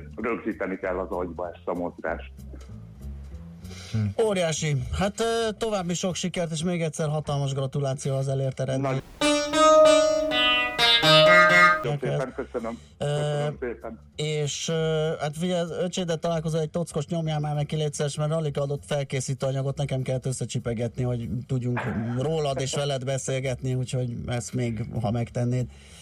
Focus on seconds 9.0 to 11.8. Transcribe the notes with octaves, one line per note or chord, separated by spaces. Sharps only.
D4
D#4
D4
B3
A#3
D#3
F3
F3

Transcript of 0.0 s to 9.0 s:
rögzíteni kell az agyba ezt a mozgást. Hm. Óriási. Hát további sok sikert, és még egyszer hatalmas gratuláció az elért eredményekhez.